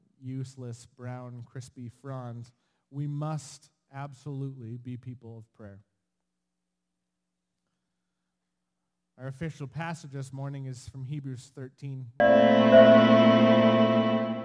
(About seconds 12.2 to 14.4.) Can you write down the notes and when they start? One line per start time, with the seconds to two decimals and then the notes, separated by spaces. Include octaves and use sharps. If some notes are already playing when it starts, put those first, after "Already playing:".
Already playing: A#2 A3 C4 E4 D5 F5
12.72 C5 E5